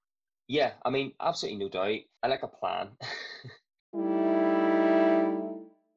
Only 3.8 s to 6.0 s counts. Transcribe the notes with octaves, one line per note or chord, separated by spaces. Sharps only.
G3 A3 D#4 E4